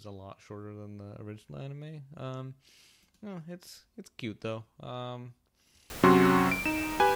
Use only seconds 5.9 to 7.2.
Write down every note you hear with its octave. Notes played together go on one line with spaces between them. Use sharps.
F#2 C3 F#3 C#4 F#4 C6
D7
D#4 E7
G4 B4 G#5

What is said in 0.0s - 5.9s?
a lot shorter than the original anime. Um, no, it's it's cute though. Um,